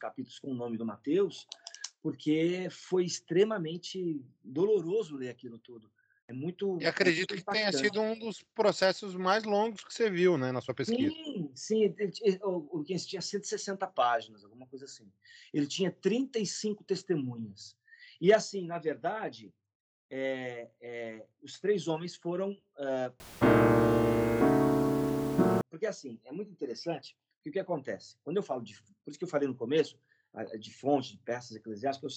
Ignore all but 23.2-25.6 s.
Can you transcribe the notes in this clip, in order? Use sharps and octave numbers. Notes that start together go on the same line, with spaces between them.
C2 A#2 A3 D#4
C#3 A3 D#4 F#4
A#2 F#3 A3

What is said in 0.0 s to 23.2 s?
capítulos com o nome do Mateus, porque foi extremamente doloroso ler aquilo tudo. É muito. E acredito muito que tenha sido um dos processos mais longos que você viu, né, na sua pesquisa. Sim, sim. O Luquense tinha 160 páginas, alguma coisa assim. Ele tinha 35 testemunhas. E assim, na verdade, é, é, os três homens foram. Uh,